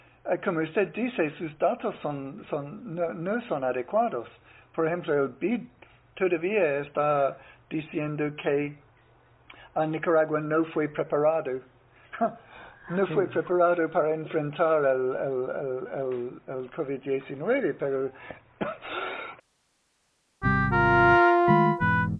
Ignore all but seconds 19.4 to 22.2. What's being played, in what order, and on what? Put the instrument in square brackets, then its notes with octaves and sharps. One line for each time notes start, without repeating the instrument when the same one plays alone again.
[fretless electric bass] G#1 C3 G3 [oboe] G4
[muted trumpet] F4 [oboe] A#4
[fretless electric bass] D#3 G#3 A3 [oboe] B5
[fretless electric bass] E1 E2 G#2 [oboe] B4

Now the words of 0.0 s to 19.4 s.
eh, como usted dice, sus datos son, son, no, no son adecuados. Por ejemplo, el BID todavía está diciendo que a Nicaragua no fue preparado. no fue preparado para enfrentar el, el, el, el COVID-19, pero